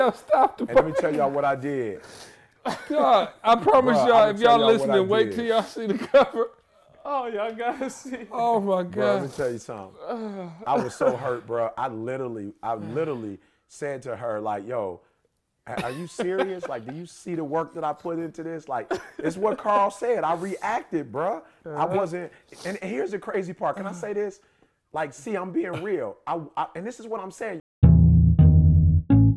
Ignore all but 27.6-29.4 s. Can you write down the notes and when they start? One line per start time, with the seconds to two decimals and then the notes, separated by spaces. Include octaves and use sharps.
27.83 A1 D#2 C3 E3
28.39 F#1 E2 D#3
29.10 A1 C#4